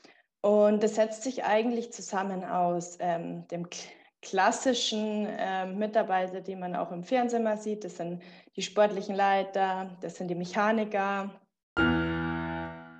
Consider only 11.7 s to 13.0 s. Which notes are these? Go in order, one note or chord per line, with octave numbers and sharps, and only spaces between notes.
E2 E3 F6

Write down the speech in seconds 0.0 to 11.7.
Und das setzt sich eigentlich zusammen aus ähm, dem klassischen äh, Mitarbeiter, die man auch im Fernsehen mal sieht. Das sind die sportlichen Leiter, das sind die Mechaniker,